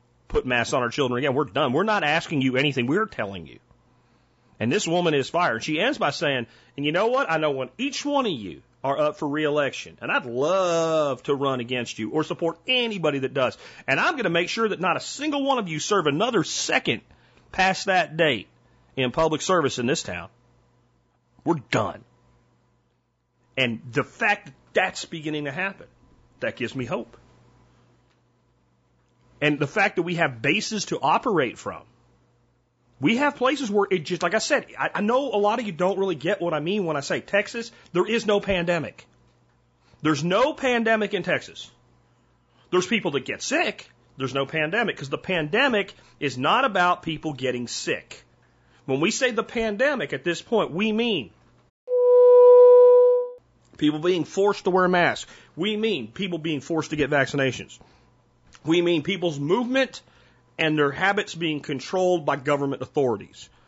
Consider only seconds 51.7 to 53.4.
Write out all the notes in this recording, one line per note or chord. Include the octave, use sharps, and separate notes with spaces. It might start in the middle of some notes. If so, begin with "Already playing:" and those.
B4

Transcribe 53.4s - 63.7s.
people being forced to wear masks. We mean people being forced to get vaccinations. We mean people's movement and their habits being controlled by government authorities.